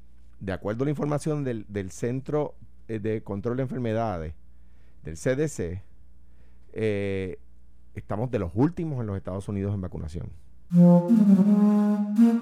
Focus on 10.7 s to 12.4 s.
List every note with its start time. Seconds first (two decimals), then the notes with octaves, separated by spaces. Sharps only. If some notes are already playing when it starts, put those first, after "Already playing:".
10.72 F3
11.09 A#3
11.17 G#3
11.27 G3
11.36 F#3
11.44 G#3
12.17 A#3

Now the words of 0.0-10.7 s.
de acuerdo a la información del, del Centro eh, de Control de Enfermedades, del CDC, eh, estamos de los últimos en los Estados Unidos en vacunación.